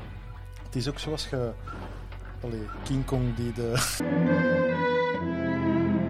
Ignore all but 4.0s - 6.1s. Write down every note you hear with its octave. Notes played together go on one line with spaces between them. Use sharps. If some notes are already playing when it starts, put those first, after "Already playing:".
Already playing: F2 E3 B3 D4
C5
B4
F2 C3 F3 G#3 E4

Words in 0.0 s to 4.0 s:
Het is ook zoals je... Allee, King Kong die de,